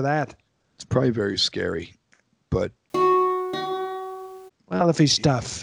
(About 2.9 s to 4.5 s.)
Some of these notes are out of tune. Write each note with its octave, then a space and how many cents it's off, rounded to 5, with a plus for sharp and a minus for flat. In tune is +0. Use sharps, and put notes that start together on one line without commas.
F#4 -5
F#4 +35